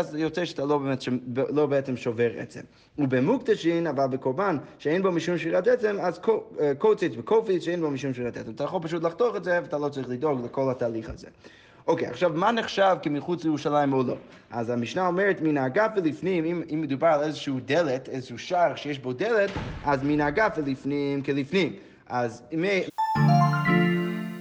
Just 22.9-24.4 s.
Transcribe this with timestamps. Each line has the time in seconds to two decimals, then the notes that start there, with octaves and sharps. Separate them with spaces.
22.98 A5
23.15 D3 F3 A3 D4 G#5
23.28 F5
23.41 C6
23.53 F6
23.65 F3 A3 D4 F4 B6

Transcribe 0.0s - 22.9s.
אז יוצא שאתה לא, באמת, לא בעצם שובר עצם. ובמוקדשין, אבל בקורבן שאין בו משום שירת עצם, אז אה, קוציץ וקופיץ שאין בו משום שירת עצם. אתה יכול פשוט לחתוך את זה, ואתה לא צריך לדאוג לכל התהליך הזה. אוקיי, עכשיו, מה נחשב כמחוץ לירושלים או לא? אז המשנה אומרת, מן האגף ולפנים, אם, אם מדובר על איזשהו דלת, איזשהו שער שיש בו דלת, אז מן האגף ולפנים כלפנים. אז